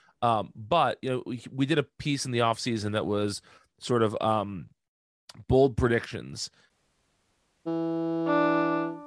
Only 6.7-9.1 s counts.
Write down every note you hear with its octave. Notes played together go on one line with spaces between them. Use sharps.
E3
D4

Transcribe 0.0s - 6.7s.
Um, but you know, we, we did a piece in the off season that was sort of um bold predictions.